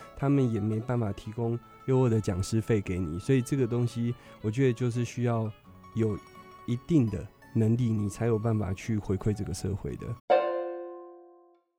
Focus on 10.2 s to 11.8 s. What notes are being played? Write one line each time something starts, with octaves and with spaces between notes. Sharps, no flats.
F4 C5 D5 F#5